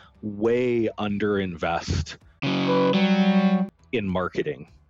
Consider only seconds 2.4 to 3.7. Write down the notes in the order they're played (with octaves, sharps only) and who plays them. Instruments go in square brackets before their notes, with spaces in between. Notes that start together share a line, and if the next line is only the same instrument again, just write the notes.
[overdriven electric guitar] C#3 F#3
[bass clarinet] B4
[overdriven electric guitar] F#3 [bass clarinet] G3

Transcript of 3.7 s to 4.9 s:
in marketing